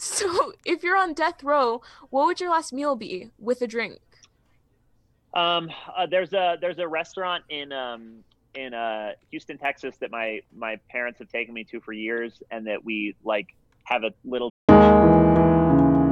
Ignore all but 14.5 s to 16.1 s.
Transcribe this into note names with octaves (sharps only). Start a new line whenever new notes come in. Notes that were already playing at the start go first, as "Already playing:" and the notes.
D#2 G#3
E3
E3
C#3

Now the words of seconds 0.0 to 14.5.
So, if you're on death row, what would your last meal be with a drink? Um, uh, there's a there's a restaurant in um in uh Houston, Texas that my my parents have taken me to for years, and that we like have a little